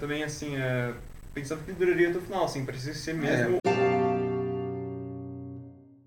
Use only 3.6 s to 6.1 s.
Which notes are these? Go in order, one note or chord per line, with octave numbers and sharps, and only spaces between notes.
F#2 B2 G4 F5 A5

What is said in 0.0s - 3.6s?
Também, assim, é, pensava que ele duraria até o final, assim, parecia ser mesmo é.